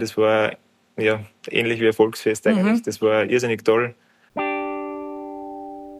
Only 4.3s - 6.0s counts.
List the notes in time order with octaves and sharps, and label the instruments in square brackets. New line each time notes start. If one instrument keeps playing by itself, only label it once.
[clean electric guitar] D4 G4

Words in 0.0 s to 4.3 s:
Das war ja ähnlich wie ein Volksfest eigentlich. Das war irrsinnig toll.